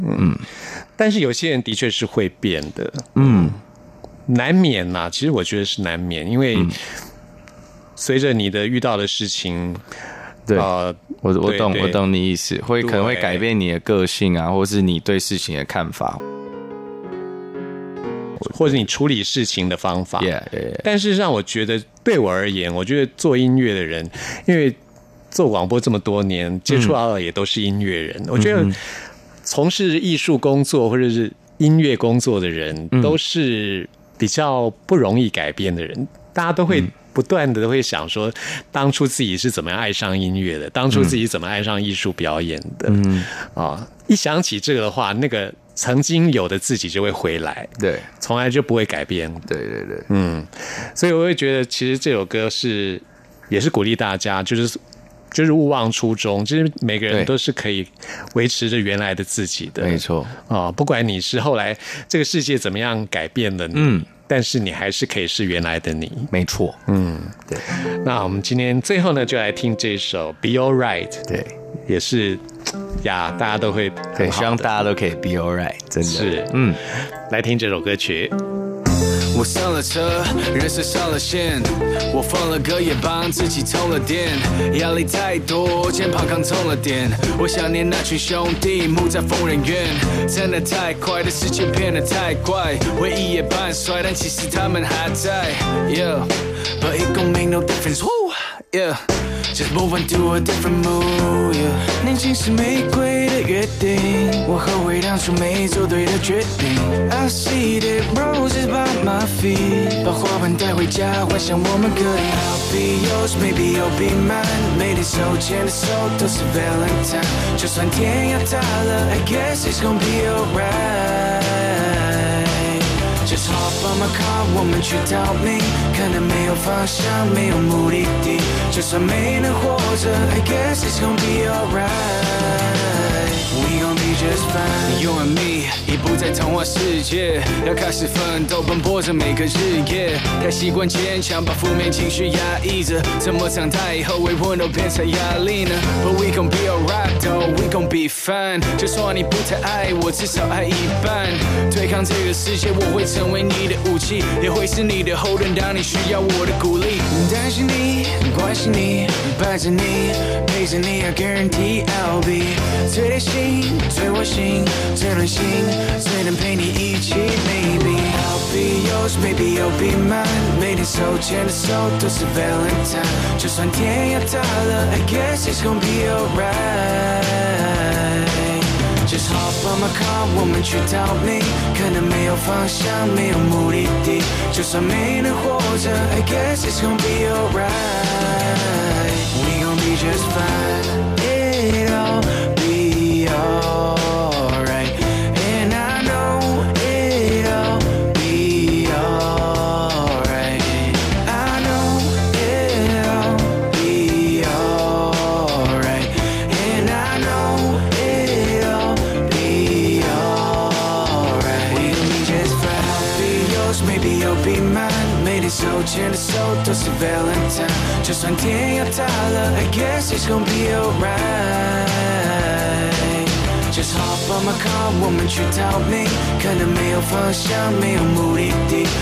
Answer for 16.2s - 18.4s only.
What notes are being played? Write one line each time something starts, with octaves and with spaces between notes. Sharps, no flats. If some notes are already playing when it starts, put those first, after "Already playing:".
Already playing: C#3 G#3 B4
B4
C#3 G#3 A#4
G#4
A#4
C#3 F#3 G#4
F#4
G#4
C#3 F#3
G#4
B2 G#3 A#4